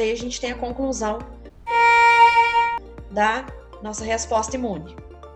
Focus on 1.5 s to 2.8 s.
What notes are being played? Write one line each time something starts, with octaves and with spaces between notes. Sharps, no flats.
A#4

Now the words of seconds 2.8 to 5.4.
da nossa resposta imune.